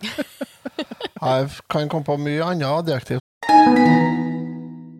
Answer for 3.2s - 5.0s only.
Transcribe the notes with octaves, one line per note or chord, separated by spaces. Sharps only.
A#5
D#4 G#5
B3
B5
E3 A#5